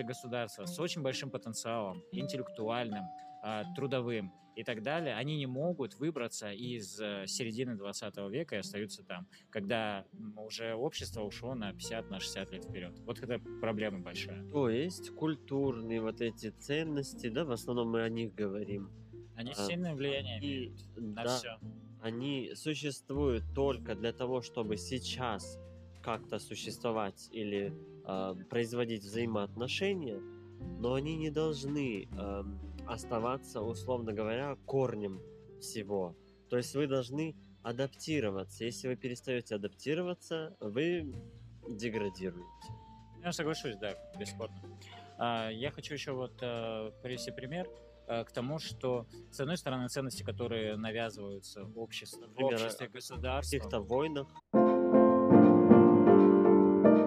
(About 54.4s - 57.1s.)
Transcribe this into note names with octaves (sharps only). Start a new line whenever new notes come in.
A3 C4 F4
A3 C4 F4
A2 F3 A#3 D4 F4
A2 F3 A#3 D4 F4
G3 D4 F4 A4
G3 D4 F4 A4
A3 D#4 A#4 D5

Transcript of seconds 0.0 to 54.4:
государство с очень большим потенциалом, интеллектуальным, трудовым и так далее, они не могут выбраться из э, середины 20 века и остаются там, когда уже общество ушло на 50, на 60 лет вперед. Вот это проблема большая. То есть культурные вот эти ценности, да, в основном мы о них говорим. Они А, сильное влияние И, имеют на да, все. они существуют только для того, чтобы сейчас как-то существовать или э, производить взаимоотношения, но они не должны эм, оставаться, условно говоря, корнем всего. То есть вы должны адаптироваться. Если вы перестаете адаптироваться, вы деградируете. Я соглашусь, да, бесспорно. А, Я хочу еще вот э, привести пример э, к тому, что, с одной стороны, ценности, которые навязываются в обществе, в Например, обществе В государством, каких-то войнах